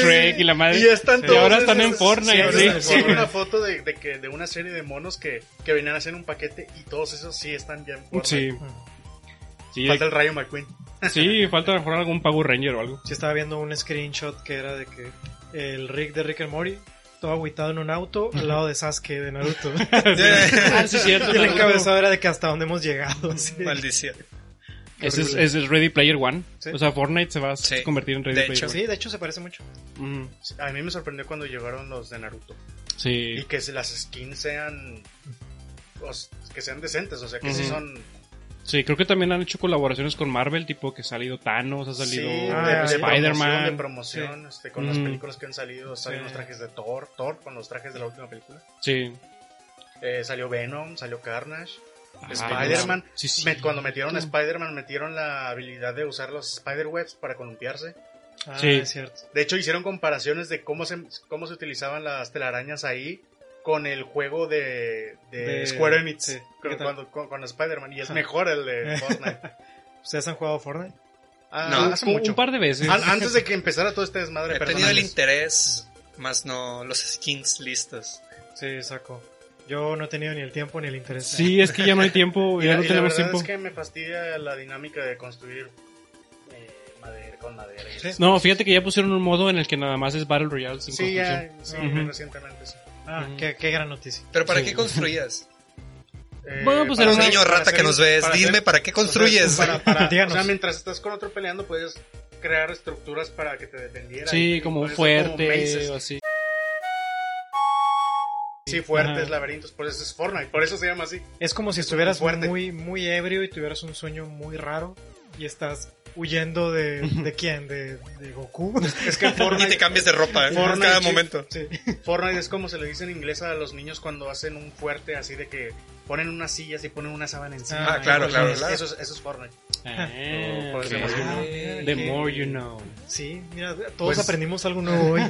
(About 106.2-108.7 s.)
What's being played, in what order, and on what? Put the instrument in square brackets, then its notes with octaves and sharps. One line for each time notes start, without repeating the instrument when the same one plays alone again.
[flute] D#5
F#5
[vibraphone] G#5 A5 [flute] C#6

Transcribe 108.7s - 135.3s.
Sí, fuertes, Ajá. laberintos, por eso es Fortnite, por eso se llama así. Es como si Es estuvieras fuerte. muy, muy ebrio y tuvieras un sueño muy raro y estás huyendo de, ¿de quién? ¿De, de Goku? Es que Y te Fortnite, cambias de ropa, ¿eh? Fortnite, cada momento. Sí. Fortnite es como se le dice en inglés a los niños cuando hacen un fuerte así de que ponen unas sillas y ponen una sábana encima. Ah, claro, claro, Eso, claro. Eso, es, eso es Fortnite. Ah, Ah, The more you know. Sí, mira, todos Pues- aprendimos algo nuevo hoy.